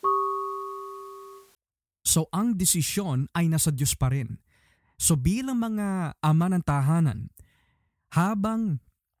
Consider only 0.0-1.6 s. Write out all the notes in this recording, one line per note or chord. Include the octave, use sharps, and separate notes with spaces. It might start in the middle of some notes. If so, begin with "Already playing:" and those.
G4 C#6 D#6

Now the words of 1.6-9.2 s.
So ang desisyon ay nasa Diyos pa rin. So bilang mga ama ng tahanan, habang